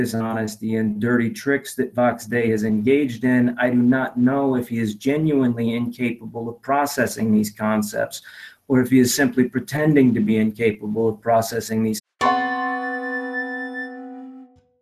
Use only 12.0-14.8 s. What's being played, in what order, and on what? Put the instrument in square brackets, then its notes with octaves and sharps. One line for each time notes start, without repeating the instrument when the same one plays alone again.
[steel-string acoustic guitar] B3 [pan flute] C4 [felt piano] F#5 C6 C#6 [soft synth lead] A6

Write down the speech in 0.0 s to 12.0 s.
dishonesty and dirty tricks that Vox Day has engaged in, I do not know if he is genuinely incapable of processing these concepts or if he is simply pretending to be incapable of processing these